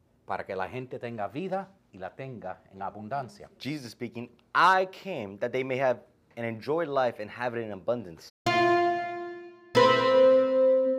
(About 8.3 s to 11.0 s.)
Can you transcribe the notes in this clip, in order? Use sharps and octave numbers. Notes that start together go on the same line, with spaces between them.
F4
C4 B4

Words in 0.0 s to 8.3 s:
para que la gente tenga vida y la tenga en abundancia. Jesus speaking, I came that they may have and enjoy life and have it in abundance.